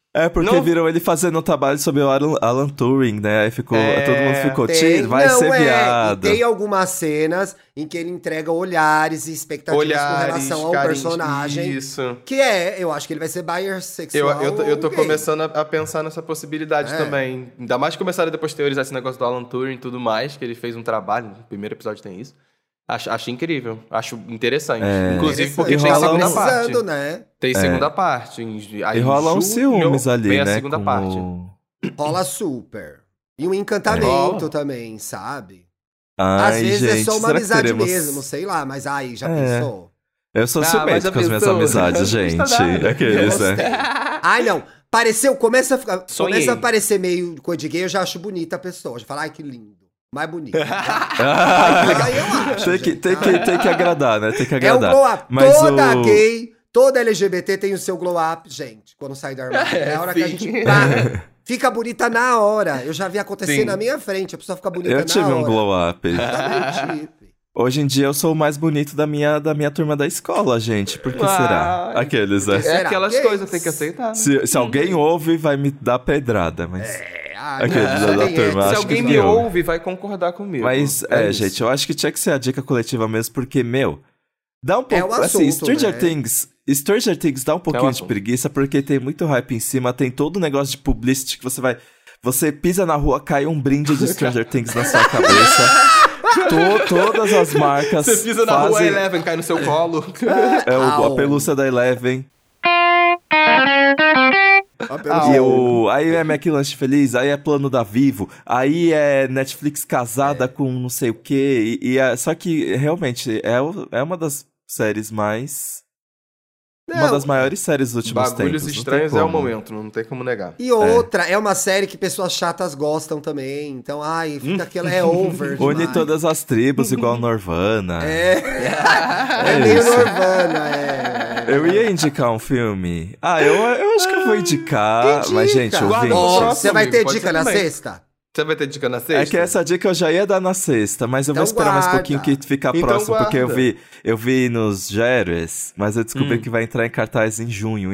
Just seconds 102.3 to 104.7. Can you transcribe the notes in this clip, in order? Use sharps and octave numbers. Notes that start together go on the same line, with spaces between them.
F4
D#4
A#3
C4
C#4
D#4
C4
G4